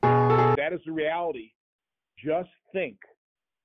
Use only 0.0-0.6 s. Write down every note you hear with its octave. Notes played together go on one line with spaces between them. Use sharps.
B2 G#4
A4
G#4